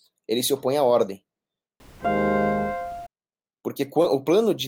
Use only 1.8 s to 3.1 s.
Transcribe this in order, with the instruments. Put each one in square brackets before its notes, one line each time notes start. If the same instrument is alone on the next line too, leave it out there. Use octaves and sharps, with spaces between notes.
[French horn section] D#2 G#3 [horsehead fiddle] C5 [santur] F5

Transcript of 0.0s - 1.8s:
Eles se opõem à ordem.